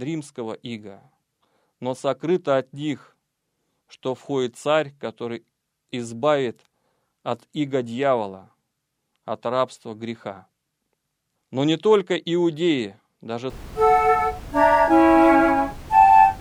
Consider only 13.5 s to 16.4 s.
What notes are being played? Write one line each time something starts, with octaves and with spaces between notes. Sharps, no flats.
A4 F#5 E6
D4 E5 A#5 G#6
C#4 E4 G#5
G5 A5